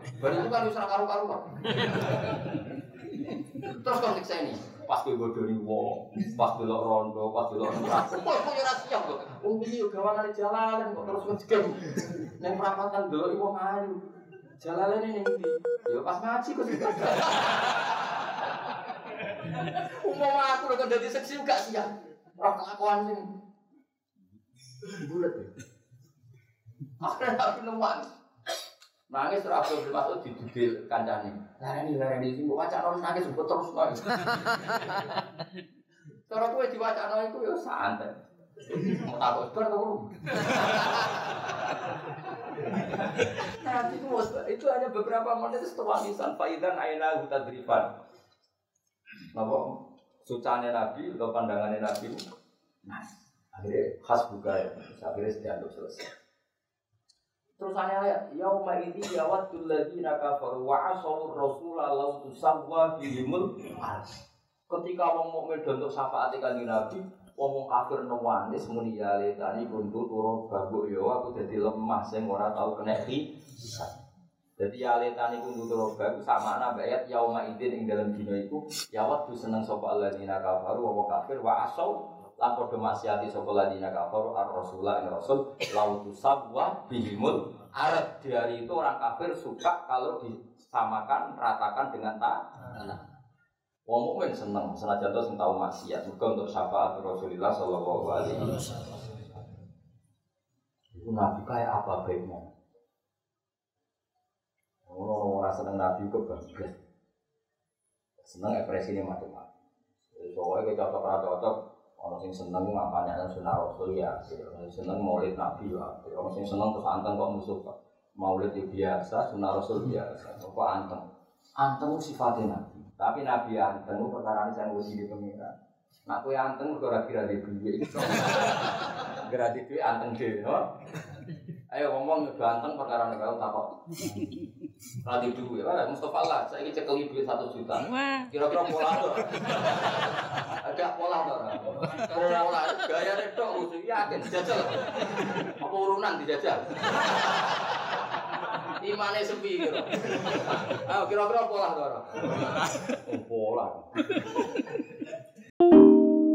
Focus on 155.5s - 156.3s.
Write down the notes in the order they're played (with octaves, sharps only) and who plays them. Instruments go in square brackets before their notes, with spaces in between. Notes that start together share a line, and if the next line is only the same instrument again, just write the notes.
[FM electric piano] F4
[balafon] A#3 C#4 G4 [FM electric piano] D#4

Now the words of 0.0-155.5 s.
Baru itu kan usah karu-karu kan. Terus kau nyiksa ini. Pas gue bodoh nih wong, pas belok rondo, pas belok rondo. Kok kok ya siap kok. Wong ini juga gawangan jalan kok terus ngecek. Neng perapatan dulu ibu ngayu. Jalan ini nih. Ya pas ngaji kok juga. Umum aku udah jadi seksi juga siap. Rok kelakuan sih. Bulat ya. Akhirnya tapi nuan. Nangis terus Abdul Mas'ud didudil kancane. Larani larani sing mbok wacana nangis mbok terus nangis. Cara kowe diwacana iku ya santai. Mau takut bar to Nah, itu, itu hanya beberapa menit setelah nisan faidan aina hutadrifan. Napa? Sucane Nabi atau pandangannya Nabi. Nah, akhirnya khas buka ya. Akhirnya dianggap selesai. Terus ayat yauma idzi yawaddul ladzina kafaru wa asaw rasula law tusawwa bihimul Ketika wong mukmin untuk syafaat kanjeng Nabi, wong kafir newanis muni ya letani kuntu turu babu yo aku dadi lemah sing ora tau kena hisab. Jadi ya letani kuntu turu babu sama ana ayat yauma idzin ing dalam dina iku ya waktu seneng sapa alladzina kafaru wong kafir wa asaw lan padha maksiati sapa ladina kafaru ar rasulullah ing rasul lautu sabwa bihimul di hari itu orang kafir suka kalau disamakan ratakan dengan tanah Wong mukmin seneng, senajan to sing tau maksiat, muga untuk syafaat Rasulullah sallallahu alaihi wasallam. Itu nabi kayak apa baiknya? Oh, orang seneng nabi kok bagus. Seneng ekspresinya macam-macam. Soalnya kita cocok rata cocok, orang sing seneng ngapain yang sunnah Rasul ya, orang seneng maulid nabi ya, orang sing seneng terus anteng kok musuh Maulid itu biasa, sunnah Rasul biasa, kok anteng. Anteng sifatnya nabi. Tapi Nabi anteng itu perkara ini saya nguji di pengira. Nak kue anteng itu kira-kira di duit. Kira di duit anteng deh, no? Ayo ngomong udah anteng perkara ini kalau takut. Radi duit, lah Mustafa lah. Saya ini cekeli duit satu juta. Kira-kira pola tuh. Ada pola tuh. Pola gaya itu usul yakin jajal. Apa urunan dijajal? Imane sepi kira. Ayo kira-kira pola to ora? Oh, pola.